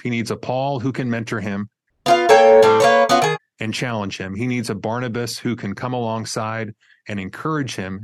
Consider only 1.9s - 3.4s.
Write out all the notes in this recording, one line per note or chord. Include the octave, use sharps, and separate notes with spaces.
B3 F4 F5
A#3 A4 C#5 G5
A2 G3 C4
A#3 B4 C#5
B3 C#4 F4 F#4
D#3 G#4